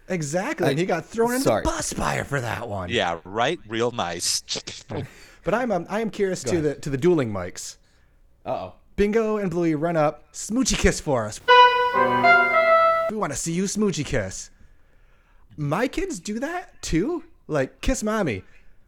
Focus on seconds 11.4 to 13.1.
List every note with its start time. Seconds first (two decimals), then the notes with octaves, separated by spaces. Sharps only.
11.49 B4
11.94 B2 G3 B3 C5
12.24 F5
12.54 E5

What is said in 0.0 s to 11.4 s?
Exactly. and he got thrown into sorry. the bus fire for that one. Yeah, right. Real nice. But I'm um, I am curious to the to the dueling Mikes. Uh oh. Bingo and Bluey run up, smoochy kiss for us.